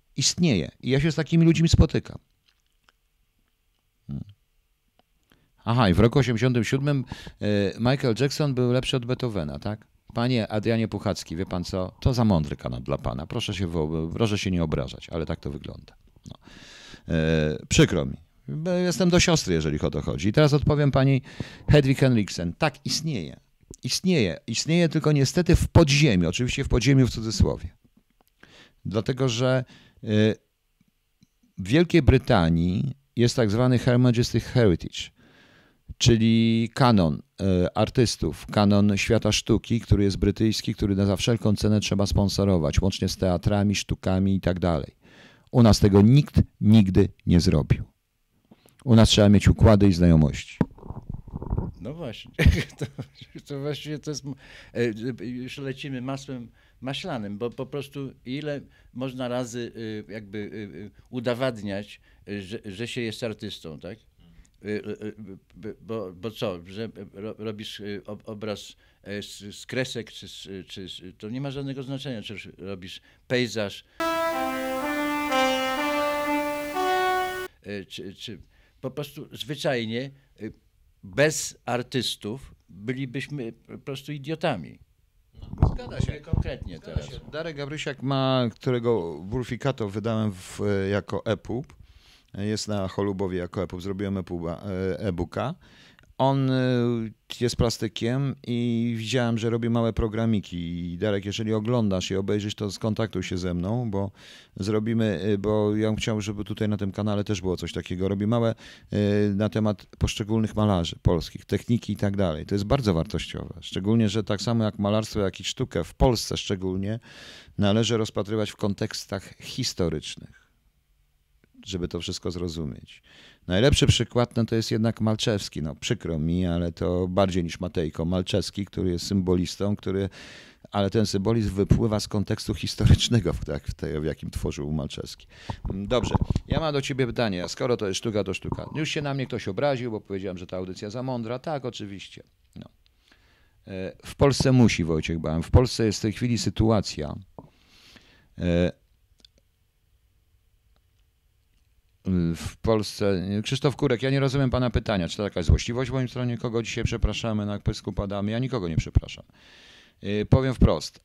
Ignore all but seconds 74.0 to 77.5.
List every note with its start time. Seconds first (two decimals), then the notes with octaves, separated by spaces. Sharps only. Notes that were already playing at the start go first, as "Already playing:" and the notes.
Already playing: E4
74.31 C4
74.80 D4
75.29 C4
75.77 D4
76.26 D4
76.75 F#4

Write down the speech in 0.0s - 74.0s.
istnieje. I ja się z takimi ludźmi spotykam. Hmm. Aha, i w roku 87 e, Michael Jackson był lepszy od Beethovena, tak? Panie Adrianie Puchacki, wie pan co? To za mądry kanał dla pana. Proszę się, proszę się nie obrażać, ale tak to wygląda. No. Przykro mi. Jestem do siostry, jeżeli o to chodzi. I teraz odpowiem pani Hedwig Henriksen. Tak, istnieje. Istnieje. Istnieje tylko niestety w podziemiu. Oczywiście w podziemiu w cudzysłowie. Dlatego, że y, w Wielkiej Brytanii jest tak zwany Her Majesty's Heritage, czyli kanon y, artystów, kanon świata sztuki, który jest brytyjski, który za wszelką cenę trzeba sponsorować, łącznie z teatrami, sztukami i tak dalej. U nas tego nikt nigdy nie zrobił. U nas trzeba mieć układy i znajomości. No właśnie. To, to właściwie to jest. e, Już lecimy masłem maślanym, bo po prostu ile można razy e, jakby e, udowadniać, e, że, że się jest artystą, tak? Bo, bo co, że ro- robisz ob- obraz e, z, z kresek, czy, czy to nie ma żadnego znaczenia, czy robisz pejzaż,